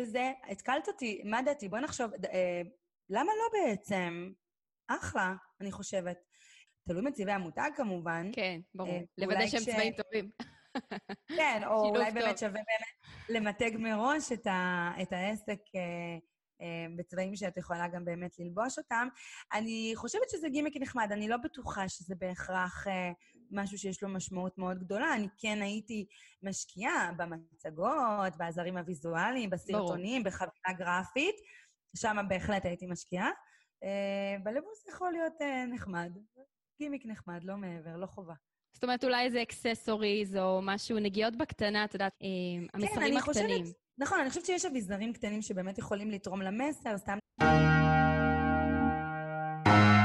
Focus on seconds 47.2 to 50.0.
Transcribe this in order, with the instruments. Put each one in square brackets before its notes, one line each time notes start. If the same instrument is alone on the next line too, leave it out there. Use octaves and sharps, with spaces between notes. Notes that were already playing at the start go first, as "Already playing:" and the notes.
[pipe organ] D#2 C#4 [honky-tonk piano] D#3
[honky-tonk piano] G#2 [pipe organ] F5 G#5 E6